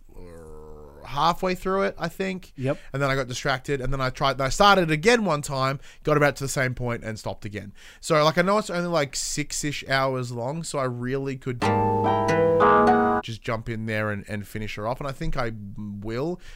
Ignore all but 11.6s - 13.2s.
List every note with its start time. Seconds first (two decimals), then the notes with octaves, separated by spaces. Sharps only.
11.62 G#2 G3 A#3 A5
12.04 E4 G5 A#5
12.28 E3 B4
12.60 G#3 A#3
12.87 F#4 F#5